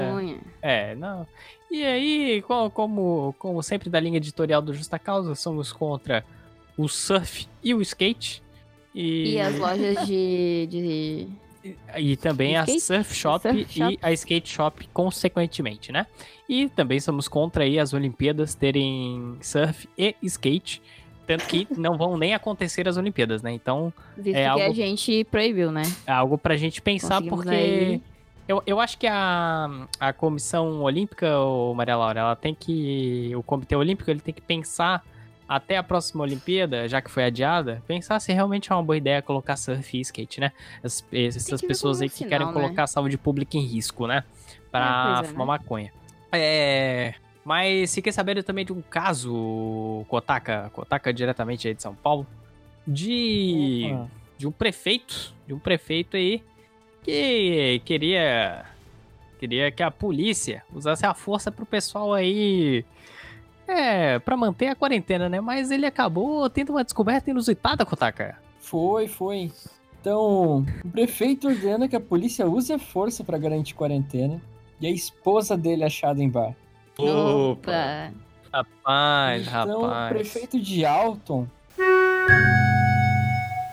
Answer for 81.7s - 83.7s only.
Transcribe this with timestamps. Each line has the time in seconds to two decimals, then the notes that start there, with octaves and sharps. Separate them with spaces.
81.78 F#4
82.28 G2 B2 G#3 F#5 G6 G#6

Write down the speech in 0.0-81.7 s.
maconha. É, não. E aí, co- como, como sempre da linha editorial do Justa Causa, somos contra o surf e o skate. E, E as lojas de. de... e também a Skate? surf shop, Surf shop. e a skate shop, consequentemente, né? E também somos contra aí as Olimpíadas terem surf e skate. Tanto que não vão nem acontecer as Olimpíadas, né? Então Visto É que a algo- gente proibiu, né? é algo pra gente pensar, porque. aí. Eu, eu acho que a, a comissão olímpica, ô Maria Laura, ela tem que. O Comitê Olímpico ele tem que pensar até a próxima Olimpíada, já que foi adiada, pensar se realmente é uma boa ideia colocar surf e skate, né? As- essas ver pessoas aí que sinal, querem né? colocar a saúde pública em risco, né? Pra É, é, fumar né? maconha. É. Mas fiquei sabendo também de um caso, Kotaka, Kotaka diretamente aí de São Paulo, de de um prefeito, de um prefeito aí que queria queria que a polícia usasse a força pro pessoal aí é, para manter a quarentena, né? Mas ele acabou tendo uma descoberta inusitada, Kotaka. Foi, foi. Então, o prefeito ordena que a polícia use a força pra garantir quarentena e a esposa dele é achada em bar. Opa! Rapaz, então, o rapaz. prefeito de Alton,